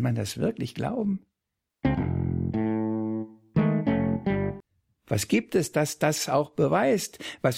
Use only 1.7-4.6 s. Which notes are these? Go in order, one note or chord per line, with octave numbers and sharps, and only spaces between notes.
C#2 C4
F1
A2
D#3 G#3 A3
F1 A3 C#4
G1 G3